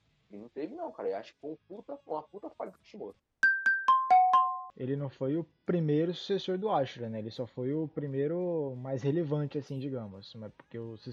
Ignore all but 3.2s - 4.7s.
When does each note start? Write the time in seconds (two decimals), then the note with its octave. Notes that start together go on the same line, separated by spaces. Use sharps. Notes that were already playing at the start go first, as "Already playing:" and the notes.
3.43 G6
3.66 G6
3.88 C6
4.11 F#5
4.33 C6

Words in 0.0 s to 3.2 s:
Ele não teve, não, cara. Eu acho que foi um puta, uma puta falha do Kishimoto.